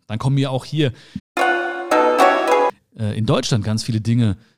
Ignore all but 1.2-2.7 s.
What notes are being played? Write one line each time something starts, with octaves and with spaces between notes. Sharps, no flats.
F4 C#5 F#5
B2 D#4 A4
E4 F#4 G4 C#5
G#4 B4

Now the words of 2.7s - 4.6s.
äh, in Deutschland ganz viele Dinge